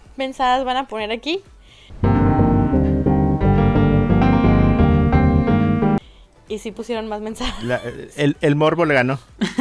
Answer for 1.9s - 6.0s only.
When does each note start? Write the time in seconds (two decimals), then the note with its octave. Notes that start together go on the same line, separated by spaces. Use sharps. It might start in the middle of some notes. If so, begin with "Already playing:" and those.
2.03 G#1 G2 C3 F3 A#3
2.15 D3
2.26 D#3
2.37 G#1 G2 F3 A#3
2.72 D#2 D3 G3 C4
3.06 D#2 D3 D#3 G3 C4
3.41 G#1 G2 D3 G3
3.58 A#3
3.75 G#1 G2 D3 A#3
4.09 G1 G2 F3 A#3
4.22 C4
4.33 A#3
4.44 G1 G2 F3 G#3
4.79 F1 D#2 D3 G3 A#3
5.12 F1 D#2 D3 G3 C4
5.47 G2 D#3 G#3 A#3
5.82 D#3 G3 G#3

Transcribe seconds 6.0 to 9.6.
Y sí pusieron más mensadas. La- el, el morbo le ganó.